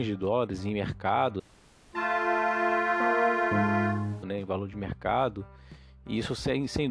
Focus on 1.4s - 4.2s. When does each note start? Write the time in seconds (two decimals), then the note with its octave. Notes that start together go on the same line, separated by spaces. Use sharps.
1.95 A3 F4 A5
3.00 A#3
3.51 G#2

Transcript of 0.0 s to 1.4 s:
de dólares em mercado,